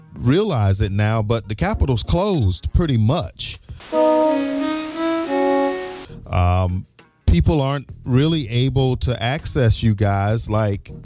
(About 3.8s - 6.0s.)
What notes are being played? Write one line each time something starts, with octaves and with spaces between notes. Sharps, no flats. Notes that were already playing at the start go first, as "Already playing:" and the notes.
B3 D#4
C#4
D#4
E4
C#4 F#4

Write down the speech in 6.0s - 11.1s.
Um, people aren't really able to access you guys like